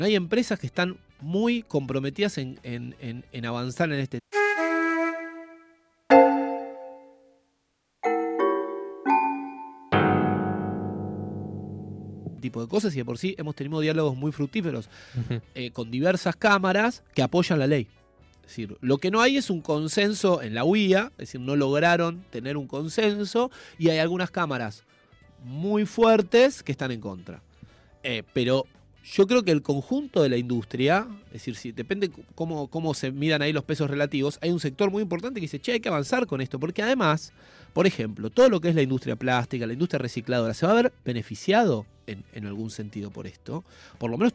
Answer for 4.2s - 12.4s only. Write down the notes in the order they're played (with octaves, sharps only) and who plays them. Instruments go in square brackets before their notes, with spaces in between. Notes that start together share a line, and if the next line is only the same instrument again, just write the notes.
[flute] G#4
E4
[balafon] C#4 A#4 C5 F5 G5 A5
[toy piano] E4 A#4 F#5 G5
E4 F4 G4 C#5
C#4 F#4 G5 A5
[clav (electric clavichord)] G1 G#2 D#3 F#3 B3 G5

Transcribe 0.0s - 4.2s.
Hay empresas que están muy comprometidas en, en, en, en, avanzar en este